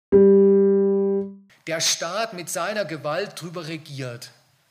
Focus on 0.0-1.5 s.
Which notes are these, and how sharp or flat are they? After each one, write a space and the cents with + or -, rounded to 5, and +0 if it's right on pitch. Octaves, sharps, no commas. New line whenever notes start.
G3 +10